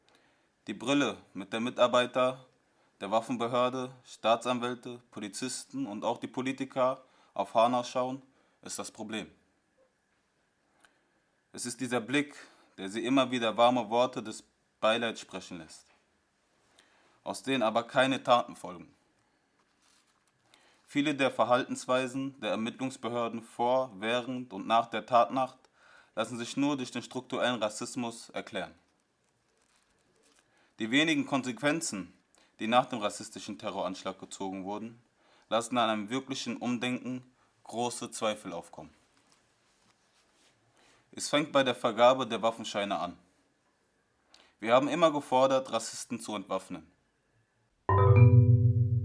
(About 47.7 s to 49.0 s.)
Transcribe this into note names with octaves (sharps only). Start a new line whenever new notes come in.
G2
B2
A#2
B3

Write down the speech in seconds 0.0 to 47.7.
Die Brille, mit der Mitarbeiter der Waffenbehörde, Staatsanwälte, Polizisten und auch die Politiker auf Hanau schauen, ist das Problem. Es ist dieser Blick, der sie immer wieder warme Worte des Beileids sprechen lässt, aus denen aber keine Taten folgen. Viele der Verhaltensweisen der Ermittlungsbehörden vor, während und nach der Tatnacht lassen sich nur durch den strukturellen Rassismus erklären. Die wenigen Konsequenzen, die nach dem rassistischen Terroranschlag gezogen wurden, lassen an einem wirklichen Umdenken große Zweifel aufkommen. Es fängt bei der Vergabe der Waffenscheine an. Wir haben immer gefordert, Rassisten zu entwaffnen.